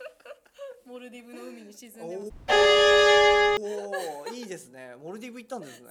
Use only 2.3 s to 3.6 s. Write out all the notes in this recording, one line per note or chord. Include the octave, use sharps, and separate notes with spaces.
G#4 D5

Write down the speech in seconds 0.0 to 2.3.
モルディブの海に沈んでます。